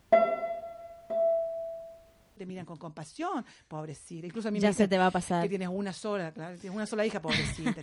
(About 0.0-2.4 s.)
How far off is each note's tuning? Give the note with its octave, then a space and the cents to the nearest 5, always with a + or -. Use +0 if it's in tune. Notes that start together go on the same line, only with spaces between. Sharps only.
E5 +45
E5 +10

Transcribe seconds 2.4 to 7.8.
Te miran con compasión, pobrecita. Incluso a mí Ya me se te va a pasar. Que tienes una sola, claro, tienes una sola hija, pobrecita.